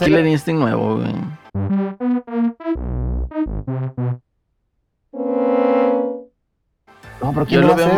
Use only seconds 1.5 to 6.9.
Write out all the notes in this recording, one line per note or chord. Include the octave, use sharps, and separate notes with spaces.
G2
G3
B3
A#3
E4
B1
D#4
G#1
C3
B2
A#3 C4 C#4 B4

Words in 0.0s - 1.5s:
Killer Instinct nuevo, güey.